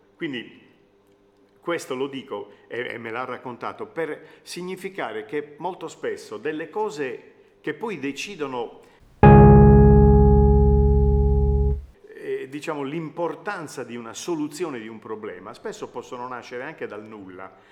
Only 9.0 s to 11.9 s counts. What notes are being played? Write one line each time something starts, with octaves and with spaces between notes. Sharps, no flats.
G#1 C#2 G#4 G#5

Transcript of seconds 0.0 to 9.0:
Quindi questo lo dico e, e me l'ha raccontato per significare che molto spesso delle cose che poi decidono